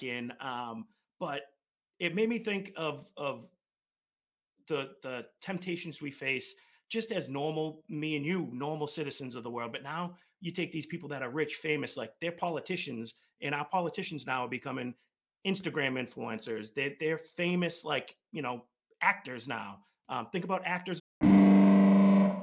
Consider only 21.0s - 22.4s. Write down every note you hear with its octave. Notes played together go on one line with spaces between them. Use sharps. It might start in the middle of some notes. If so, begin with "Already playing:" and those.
G3 A3 D4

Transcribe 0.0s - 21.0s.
in. Um, but it made me think of of the the temptations we face just as normal, me and you, normal citizens of the world. But now you take these people that are rich, famous, like they're politicians, and our politicians now are becoming Instagram influencers. They're, they're famous, like, you know, actors now. Um, think about actors